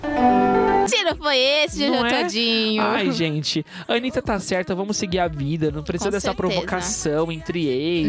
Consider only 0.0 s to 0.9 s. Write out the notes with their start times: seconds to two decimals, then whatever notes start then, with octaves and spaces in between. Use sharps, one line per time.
0.03 D4
0.16 B3
0.29 G3
0.41 G3
0.54 A4
0.67 G4